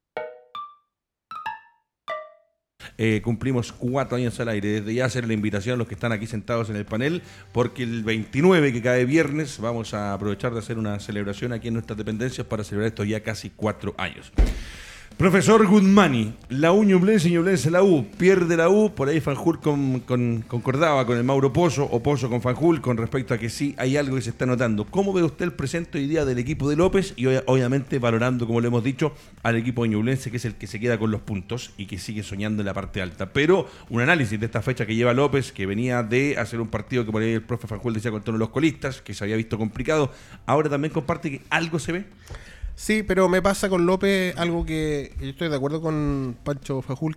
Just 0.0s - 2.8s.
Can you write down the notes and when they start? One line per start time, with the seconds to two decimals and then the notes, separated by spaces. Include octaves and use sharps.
0.17 A#4 B4 D#5 F#5 A5
0.55 D6
1.31 D#6 E6
1.46 A5 A#5 G#6 A6
2.08 D#5 E5 D6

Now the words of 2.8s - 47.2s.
eh, cumplimos cuatro años al aire. Desde ya hacer la invitación a los que están aquí sentados en el panel, porque el 29, que cae viernes, vamos a aprovechar de hacer una celebración aquí en nuestras dependencias para celebrar esto ya casi cuatro años. Profesor Guzmani, la U Ñublense, Ñublense la U, pierde la U, por ahí Fanjul con, con- concordaba con el Mauro Pozo o Pozo con Fanjul con respecto a que sí hay algo que se está notando. ¿Cómo ve usted el presente hoy día del equipo de López y obvia- obviamente valorando, como lo hemos dicho, al equipo de Ñublense que es el que se queda con los puntos y que sigue soñando en la parte alta? Pero un análisis de esta fecha que lleva López, que venía de hacer un partido que por ahí el profe Fanjul decía con todos los colistas, que se había visto complicado, ahora también comparte que algo se ve. Sí, pero me pasa con López algo que yo estoy de acuerdo con Pancho Fajul